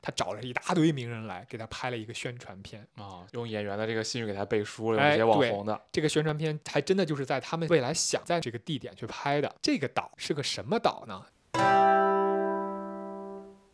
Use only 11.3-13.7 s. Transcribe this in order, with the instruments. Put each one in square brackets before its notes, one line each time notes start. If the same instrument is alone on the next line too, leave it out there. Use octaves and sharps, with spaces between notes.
[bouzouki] G3 E4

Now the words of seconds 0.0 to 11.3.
她找了一大堆名人来给她拍了一个宣传片，啊，用演员的这个信誉给她背书了，一些网对红的，这个宣传片还真的就是在他们未来想在这个地点去拍的。这个岛是个什么岛呢？